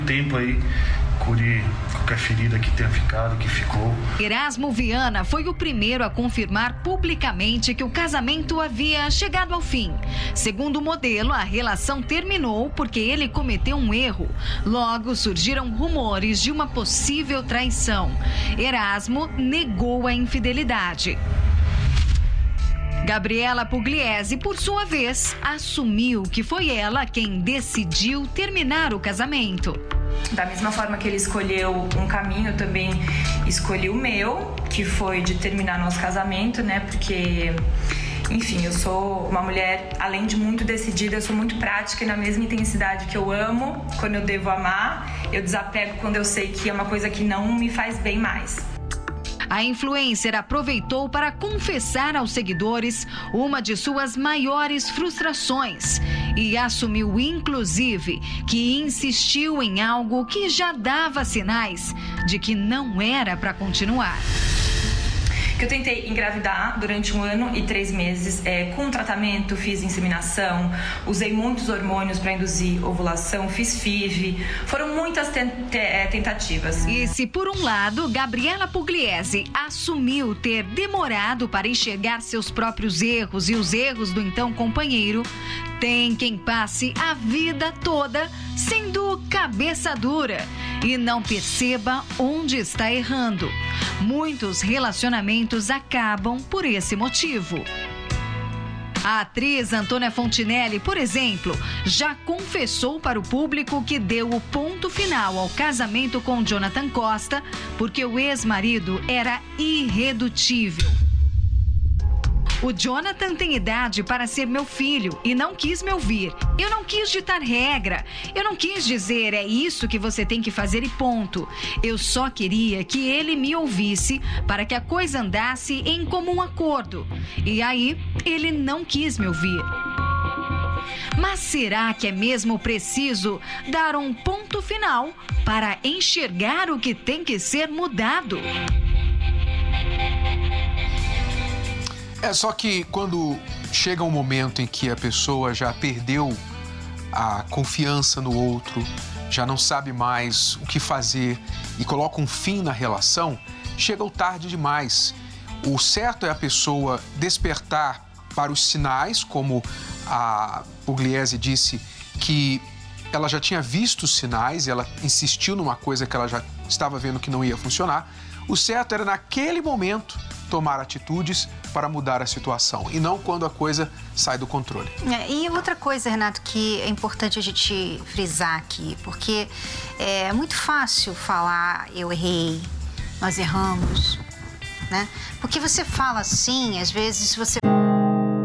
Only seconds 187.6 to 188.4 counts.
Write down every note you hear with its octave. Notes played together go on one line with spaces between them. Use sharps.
C3 D#3 G#3 C4 D#4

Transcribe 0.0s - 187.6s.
tempo aí cure qualquer ferida que tenha ficado, que ficou. Erasmo Viana foi o primeiro a confirmar publicamente que o casamento havia chegado ao fim. Segundo o modelo, a relação terminou porque ele cometeu um erro. Logo surgiram rumores de uma possível traição. Erasmo negou a infidelidade. Gabriela Pugliese, por sua vez, assumiu que foi ela quem decidiu terminar o casamento. Da mesma forma que ele escolheu um caminho, eu também escolhi o meu, que foi de terminar nosso casamento, né? Porque enfim, eu sou uma mulher, além de muito decidida, eu sou muito prática e na mesma intensidade que eu amo, quando eu devo amar, eu desapego quando eu sei que é uma coisa que não me faz bem mais. A influencer aproveitou para confessar aos seguidores uma de suas maiores frustrações e assumiu, inclusive, que insistiu em algo que já dava sinais de que não era para continuar que eu tentei engravidar durante um ano e três meses é, com tratamento, fiz inseminação, usei muitos hormônios para induzir ovulação, fiz FIV, foram muitas é, tentativas. E se por um lado Gabriela Pugliese assumiu ter demorado para enxergar seus próprios erros e os erros do então companheiro, tem quem passe a vida toda sendo cabeça dura e não perceba onde está errando. Muitos relacionamentos acabam por esse motivo. A atriz Antônia Fontinelli, por exemplo, já confessou para o público que deu o ponto final ao casamento com Jonathan Costa porque o ex-marido era irredutível. O Jonathan tem idade para ser meu filho e não quis me ouvir. Eu não quis ditar regra. Eu não quis dizer é isso que você tem que fazer e ponto. Eu só queria que ele me ouvisse para que a coisa andasse em comum acordo. E aí, ele não quis me ouvir. Mas será que é mesmo preciso dar um ponto final para enxergar o que tem que ser mudado? É só que quando chega um momento em que a pessoa já perdeu a confiança no outro, já não sabe mais o que fazer e coloca um fim na relação, chega o tarde demais. O certo é a pessoa despertar para os sinais, como a Pugliese disse que ela já tinha visto os sinais ela insistiu numa coisa que ela já estava vendo que não ia funcionar. O certo era naquele momento tomar atitudes para mudar a situação e não quando a coisa sai do controle. É, e outra coisa, Renato, que é importante a gente frisar aqui, porque é muito fácil falar eu errei, nós erramos, né? Porque você fala assim, às vezes você